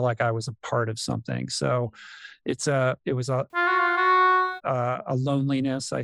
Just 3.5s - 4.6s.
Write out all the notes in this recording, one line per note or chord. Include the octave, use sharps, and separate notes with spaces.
F4
F#4
F4
F#4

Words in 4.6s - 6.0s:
a, loneliness, I